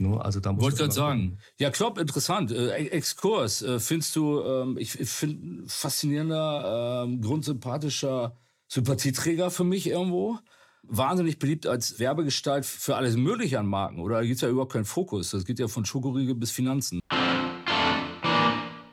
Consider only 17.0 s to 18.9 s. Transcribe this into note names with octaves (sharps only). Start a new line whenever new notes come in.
D3 F3 C4 F4
F2 D3 A3 D4 F4
E3 A#3 D4